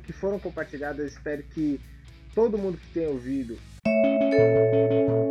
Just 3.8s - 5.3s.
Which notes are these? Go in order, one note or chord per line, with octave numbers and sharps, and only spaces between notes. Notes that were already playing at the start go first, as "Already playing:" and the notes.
A3 C#5 E5
C#4
C#4
A4 C#5
A#2
A#2
C#4
C#4
A#2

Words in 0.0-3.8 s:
e que foram compartilhadas. Espero que todo mundo que tenha ouvido